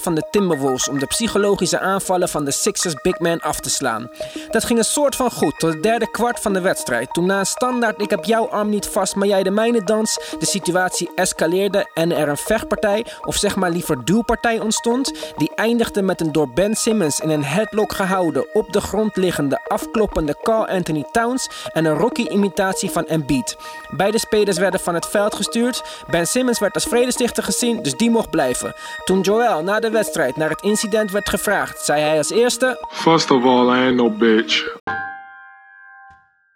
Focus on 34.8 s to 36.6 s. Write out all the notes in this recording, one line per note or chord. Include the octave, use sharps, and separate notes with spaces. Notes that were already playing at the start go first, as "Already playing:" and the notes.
G5 C6 F6 G6 G#6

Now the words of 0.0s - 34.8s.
van de Timberwolves om de psychologische aanvallen van de Sixers big man af te slaan. Dat ging een soort van goed tot het derde kwart van de wedstrijd, toen na een standaard ik heb jouw arm niet vast, maar jij de mijne dans, de situatie escaleerde en er een vechtpartij, of zeg maar liever duwpartij ontstond, die eindigde met een door Ben Simmons in een headlock gehouden, op de grond liggende, afkloppende Carl Anthony Towns en een Rocky-imitatie van Embiid. Beide spelers werden van het veld gestuurd. Ben Simmons werd als vredestichter gezien, dus die mocht blijven. Toen Joel na de wedstrijd naar het incident werd gevraagd, zei hij als eerste... First of all, I ain't no bitch.